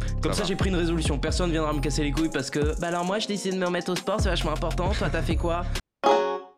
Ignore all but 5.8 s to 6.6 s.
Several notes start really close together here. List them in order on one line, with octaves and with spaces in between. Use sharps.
C#4 G#4 F#3 F#4